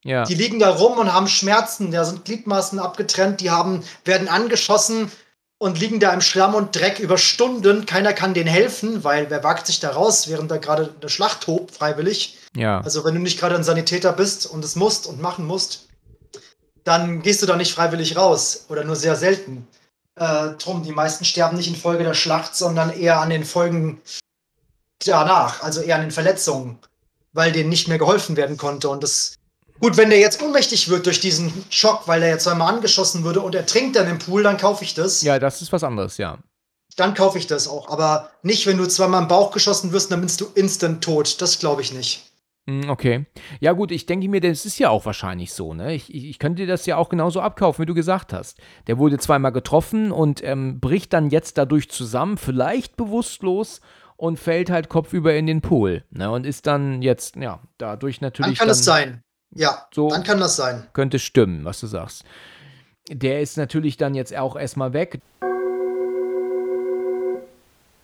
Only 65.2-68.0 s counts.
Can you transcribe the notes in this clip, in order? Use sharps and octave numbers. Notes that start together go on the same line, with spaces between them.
B3 F#4 C5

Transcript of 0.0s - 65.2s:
Ja. Die liegen da rum und haben Schmerzen, da sind Gliedmaßen abgetrennt, die haben, werden angeschossen und liegen da im Schlamm und Dreck über Stunden. Keiner kann denen helfen, weil wer wagt sich da raus, während da gerade eine Schlacht tobt, freiwillig. ja. Also wenn du nicht gerade ein Sanitäter bist und es musst und machen musst, dann gehst du da nicht freiwillig raus oder nur sehr selten. Äh, drum, die meisten sterben nicht infolge der Schlacht, sondern eher an den Folgen danach, also eher an den Verletzungen, weil denen nicht mehr geholfen werden konnte. Und das gut, wenn der jetzt ohnmächtig wird durch diesen Schock, weil er jetzt zweimal angeschossen würde und er trinkt dann im Pool, dann kaufe ich das. ja, das ist was anderes, ja. Dann kaufe ich das auch. Aber nicht, wenn du zweimal im Bauch geschossen wirst, dann bist du instant tot. Das glaube ich nicht. Hm, Okay. Ja, gut, ich denke mir, das ist ja auch wahrscheinlich so, ne? Ich, ich, ich könnte dir das ja auch genauso abkaufen, wie du gesagt hast. Der wurde zweimal getroffen und ähm, bricht dann jetzt dadurch zusammen, vielleicht bewusstlos und fällt halt kopfüber in den Pool, ne? Und ist dann jetzt, ja, dadurch Dann natürlich. kann dann, es sein. Ja, so- dann kann das sein. Könnte stimmen, was du sagst. Der ist natürlich dann jetzt auch erstmal weg.